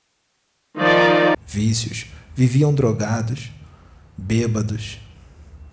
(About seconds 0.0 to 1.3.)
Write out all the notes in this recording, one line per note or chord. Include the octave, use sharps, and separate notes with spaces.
D#3 F3 D#4 D5